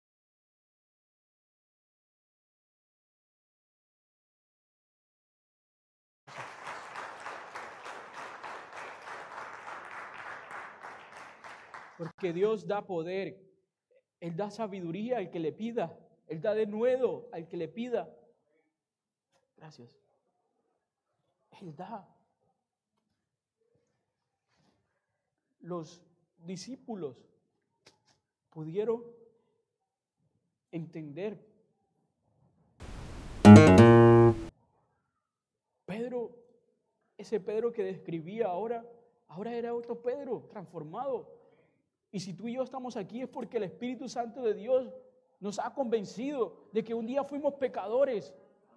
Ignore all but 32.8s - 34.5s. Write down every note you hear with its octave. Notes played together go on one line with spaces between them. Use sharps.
G#2
D#3
F#2
A#2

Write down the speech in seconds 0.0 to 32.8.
Porque Dios da poder. Él da sabiduría al que le pida. Él da de nuevo al que le pida. Gracias. Él da. Los discípulos pudieron entender.